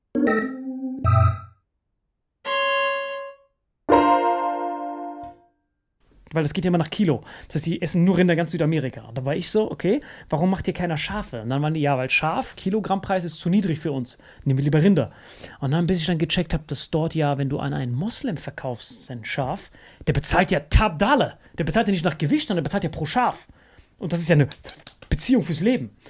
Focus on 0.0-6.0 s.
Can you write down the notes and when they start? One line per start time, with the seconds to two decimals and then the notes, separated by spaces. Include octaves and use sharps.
0.15 B3 D4 D#4 A#4 C#5
0.27 A3 A4 D#5 G5 E6 A#6
0.42 C4
1.04 F#2 A#2 E5 G5 D#6 E6
2.45 C#5 C6
3.89 D4 F4 A#4 C5 A#5